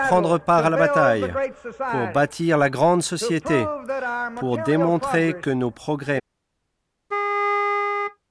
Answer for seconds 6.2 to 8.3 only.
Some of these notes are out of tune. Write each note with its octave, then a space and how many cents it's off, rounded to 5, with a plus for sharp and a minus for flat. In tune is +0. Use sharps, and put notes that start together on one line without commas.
G#4 -30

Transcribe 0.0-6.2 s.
prendre part à la bataille pour bâtir la grande société, pour démontrer que nos progrès